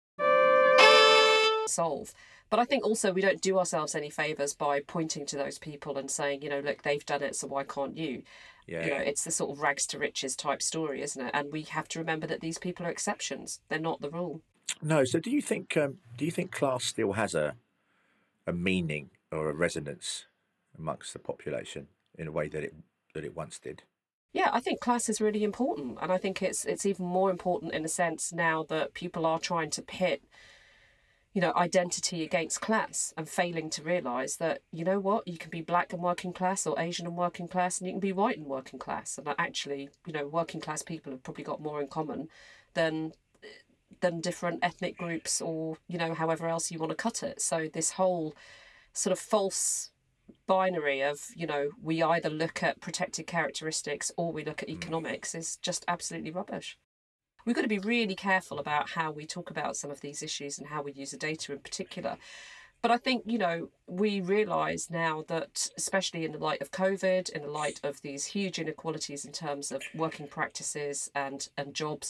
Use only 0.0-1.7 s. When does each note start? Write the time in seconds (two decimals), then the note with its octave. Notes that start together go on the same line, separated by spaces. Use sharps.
0.21 C5 D5
0.78 A4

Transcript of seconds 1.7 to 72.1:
solve. But I think also we don't do ourselves any favors by pointing to those people and saying you know look they've done it, so why can't you? Yeah. You know, it's the sort of rags to riches type story, isn't it? And we have to remember that these people are exceptions; they're not the rule. No. So, do you think um, do you think class still has a a meaning or a resonance amongst the population in a way that it that it once did? Yeah, I think class is really important, and I think it's it's even more important in a sense now that people are trying to pit you know, identity against class and failing to realise that, you know what, you can be black and working class or Asian and working class and you can be white and working class. And actually, you know, working class people have probably got more in common than than different ethnic groups or, you know, however else you want to cut it. So this whole sort of false binary of, you know, we either look at protected characteristics or we look at hmm. economics is just absolutely rubbish we've got to be really careful about how we talk about some of these issues and how we use the data in particular. But I think, you know, we realise now that, especially in the light of COVID, in the light of these huge inequalities in terms of working practices and, and jobs